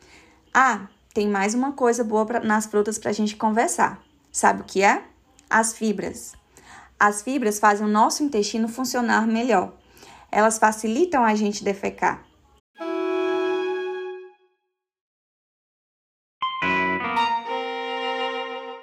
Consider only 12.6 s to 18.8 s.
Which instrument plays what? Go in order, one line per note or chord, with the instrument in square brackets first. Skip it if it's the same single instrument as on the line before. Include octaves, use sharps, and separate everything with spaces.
[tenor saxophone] E4 [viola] F#4 G#5
[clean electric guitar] C6
F#2 E4 B4
A#3 B3
[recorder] A#5
[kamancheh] C4 A#4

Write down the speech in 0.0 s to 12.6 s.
Ah, tem mais uma coisa boa pra, nas frutas para a gente conversar. Sabe o que é? As fibras. As fibras fazem o nosso intestino funcionar melhor. Elas facilitam a gente defecar.